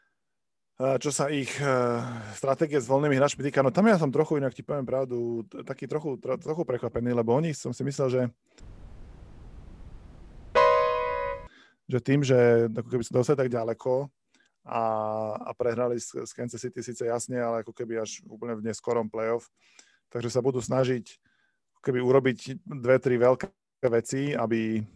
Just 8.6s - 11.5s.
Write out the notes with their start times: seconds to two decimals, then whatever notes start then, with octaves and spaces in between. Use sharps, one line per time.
10.55 B4 C#5 D#5 B5 C6